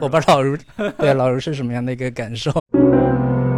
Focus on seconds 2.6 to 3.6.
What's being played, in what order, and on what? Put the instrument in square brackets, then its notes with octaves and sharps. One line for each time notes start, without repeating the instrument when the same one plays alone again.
[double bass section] C2 C3 F3 G#3 B3 [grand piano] C#4
[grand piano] C4